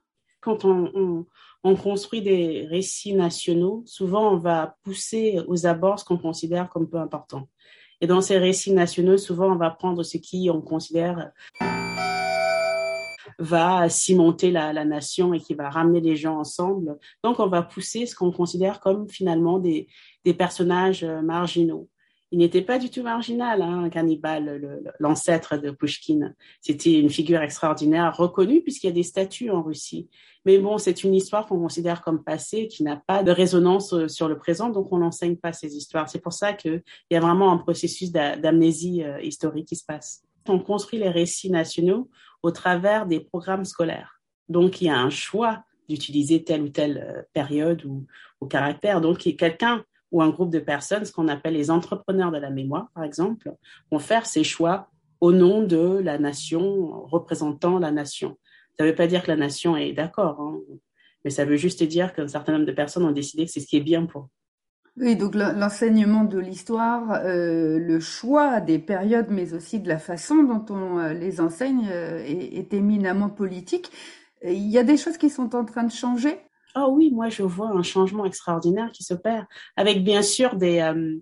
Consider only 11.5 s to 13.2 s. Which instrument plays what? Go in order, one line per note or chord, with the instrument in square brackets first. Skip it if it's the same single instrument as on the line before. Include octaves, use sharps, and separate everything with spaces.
[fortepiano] A#1 C3 A5 [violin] D7
[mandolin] G4 E5 [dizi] F#5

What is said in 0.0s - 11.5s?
Quand on, on, construit des récits nationaux, souvent on va pousser aux abords ce qu'on considère comme peu important. Et dans ces récits nationaux, souvent, on va prendre ce qui, on considère,